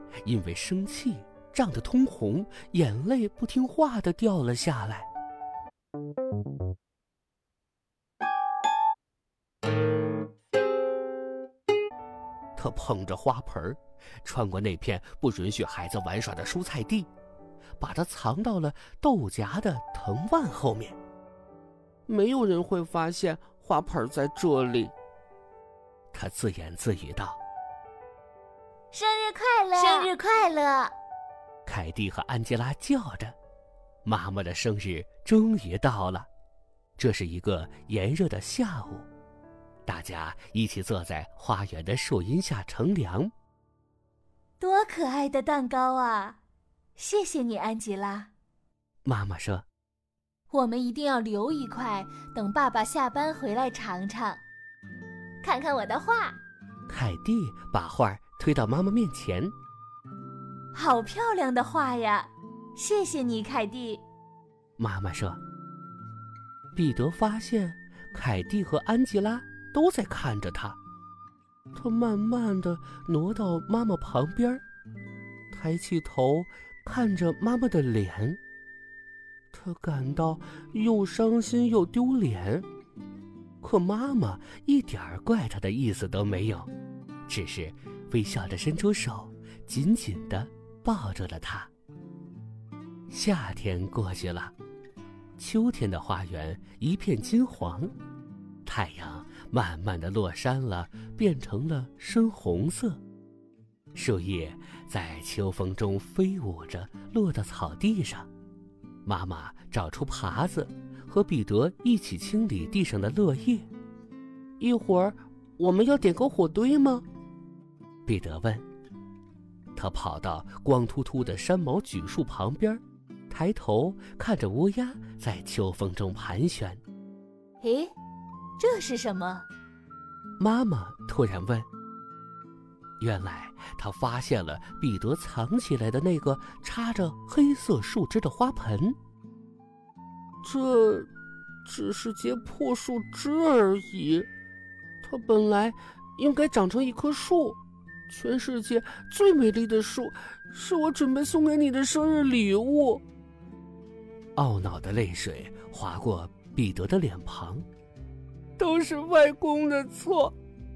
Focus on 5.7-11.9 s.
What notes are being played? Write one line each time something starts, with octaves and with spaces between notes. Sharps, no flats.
D3
C4
G#2
C#2
F#2
G5 G#5 D6
G#5 A5
A2 D#3
C4 G4 G#4
G#4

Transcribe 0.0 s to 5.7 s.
因为生气涨得通红，眼泪不听话的掉了下来。